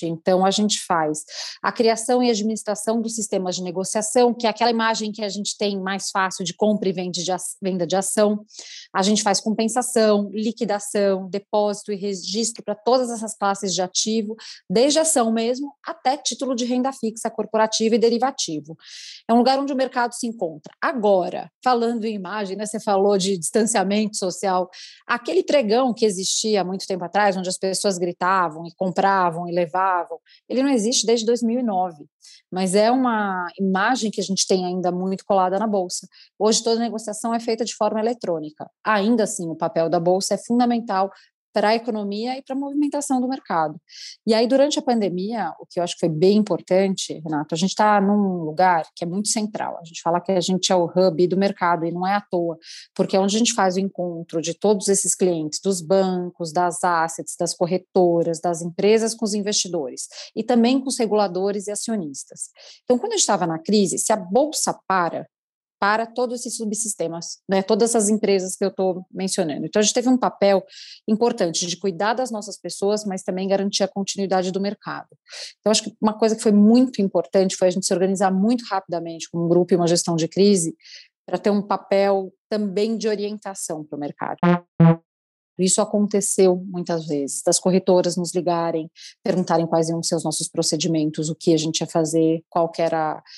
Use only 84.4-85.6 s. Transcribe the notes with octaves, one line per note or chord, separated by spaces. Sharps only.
F3
E3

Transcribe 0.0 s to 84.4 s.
Então a gente faz a criação e administração dos sistemas de negociação, que é aquela imagem que a gente tem mais fácil de compra e venda de, venda de ação. A gente faz compensação, liquidação, depósito e registro para todas essas classes de ativo, desde ação mesmo até título de renda fixa corporativa e derivativo. É um lugar onde o mercado se encontra. Agora Agora, falando em imagem, né, você falou de distanciamento social, aquele pregão que existia há muito tempo atrás, onde as pessoas gritavam e compravam e levavam, ele não existe desde 2009, mas é uma imagem que a gente tem ainda muito colada na bolsa. Hoje toda negociação é feita de forma eletrônica. Ainda assim, o papel da bolsa é fundamental para a economia e para a movimentação do mercado. E aí, durante a pandemia, o que eu acho que foi bem importante, Renato, a gente está num lugar que é muito central. A gente fala que a gente é o hub do mercado e não é à toa, porque é onde a gente faz o encontro de todos esses clientes, dos bancos, das assets, das corretoras, das empresas com os investidores e também com os reguladores e acionistas. Então, quando a gente estava na crise, se a bolsa para, para todos esses subsistemas, né, todas essas empresas que eu estou mencionando. Então, a gente teve um papel importante de cuidar das nossas pessoas, mas também garantir a continuidade do mercado. Então, acho que uma coisa que foi muito importante foi a gente se organizar muito rapidamente com um grupo e uma gestão de crise para ter um papel também de orientação para o mercado.